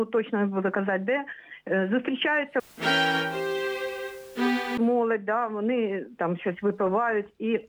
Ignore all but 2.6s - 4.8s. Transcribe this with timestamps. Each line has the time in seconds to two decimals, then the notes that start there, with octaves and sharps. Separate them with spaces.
2.81 E3 C#4 A#4 G5
3.29 G4 C5
4.36 B3 G4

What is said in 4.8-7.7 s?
молодь, да, вони там щось випивають, і